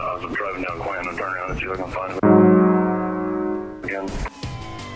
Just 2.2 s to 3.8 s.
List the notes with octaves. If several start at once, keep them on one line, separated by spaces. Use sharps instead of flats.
G#2 F#3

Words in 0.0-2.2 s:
I was driving down Quinn and turn around and see if I can find him